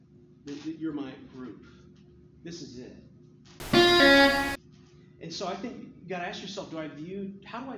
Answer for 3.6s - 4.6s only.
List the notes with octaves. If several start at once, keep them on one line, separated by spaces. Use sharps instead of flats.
F4
C#4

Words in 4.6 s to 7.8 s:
And so I think you got to ask yourself, do I view, how do I